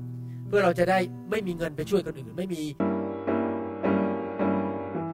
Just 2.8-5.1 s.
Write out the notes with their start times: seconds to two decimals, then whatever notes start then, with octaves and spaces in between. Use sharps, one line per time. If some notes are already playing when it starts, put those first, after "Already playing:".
Already playing: G2 G3 A#3 C#4 E4
3.27 G2 G3 A#3 C#4 E4
3.83 G2 G3 A#3 C#4 E4
4.39 G2 G3 A#3 C#4 E4
4.95 E3